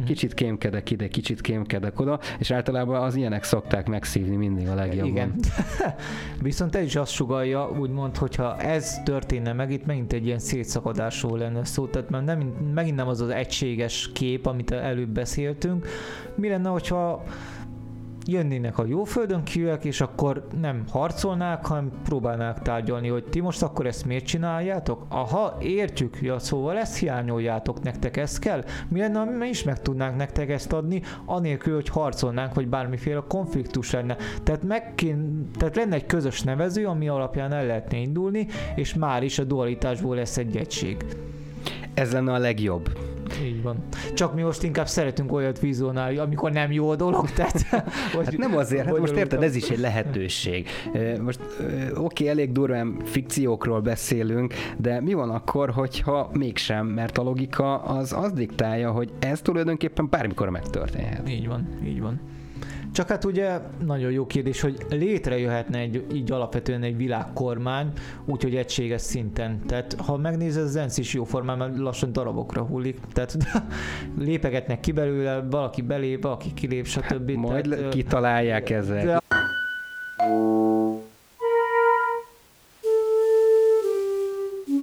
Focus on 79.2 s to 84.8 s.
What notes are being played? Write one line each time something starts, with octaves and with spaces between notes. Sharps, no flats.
F#6
A2 F5
A#4 B5
A4
G4
C#4